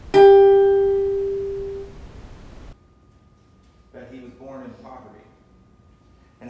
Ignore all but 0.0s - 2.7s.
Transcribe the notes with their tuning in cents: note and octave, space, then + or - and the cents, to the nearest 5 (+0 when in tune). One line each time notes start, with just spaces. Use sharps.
G4 +10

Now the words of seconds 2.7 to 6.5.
that he was born in poverty. And